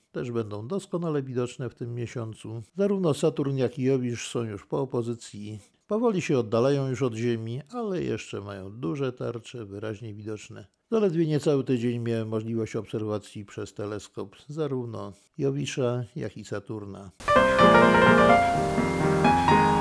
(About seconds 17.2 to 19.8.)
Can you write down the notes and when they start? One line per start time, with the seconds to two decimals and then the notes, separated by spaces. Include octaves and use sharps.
17.28 D5
17.36 C2 C5
17.59 A#2 F3 G#3 D5
17.74 A#4
17.82 C2 C5
17.94 A#4
18.02 C5
18.06 A#2 F3 G#3 A#4
18.18 D5
18.29 F2 F5
18.54 D#3 G3
18.78 F2
19.00 D#3 G3
19.24 F2 G#5
19.48 D#3 G#3 A#5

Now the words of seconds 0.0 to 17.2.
też będą doskonale widoczne w tym miesiącu. Zarówno Saturn, jak i Jowisz są już po opozycji. Powoli się oddalają już od Ziemi, ale jeszcze mają duże tarcze, wyraźnie widoczne. Zaledwie niecały tydzień miałem możliwość obserwacji przez teleskop zarówno Jowisza, jak i Saturna.